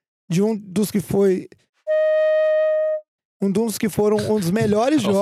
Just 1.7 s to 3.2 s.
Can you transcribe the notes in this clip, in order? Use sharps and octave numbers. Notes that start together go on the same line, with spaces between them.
D#5